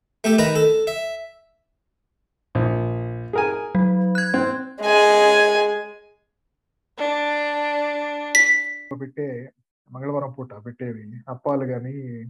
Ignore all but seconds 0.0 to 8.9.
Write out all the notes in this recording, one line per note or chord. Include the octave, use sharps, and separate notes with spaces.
A3 G4 A4
D#3 B4 A#5 D#6
A4
E5
A#1
G#4 A#4 G#5
F#3
F#6 G#6
C4
G#3 G#5
D4
B6